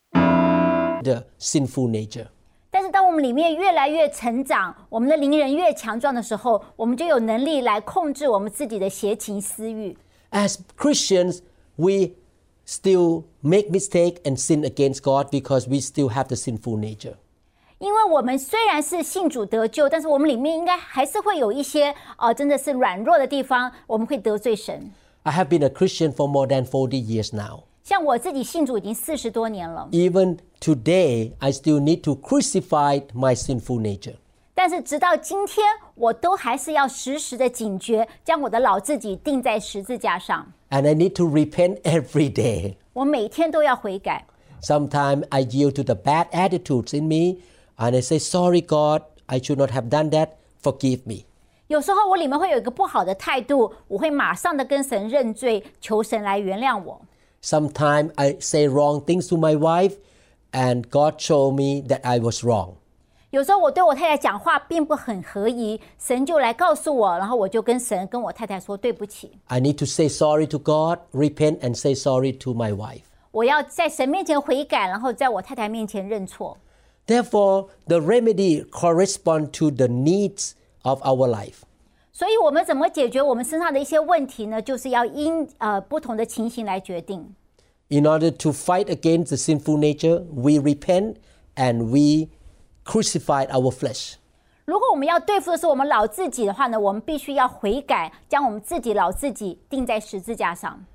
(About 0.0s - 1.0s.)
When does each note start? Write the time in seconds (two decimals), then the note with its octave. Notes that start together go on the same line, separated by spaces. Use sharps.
0.15 F2 F3 D4 E4 D5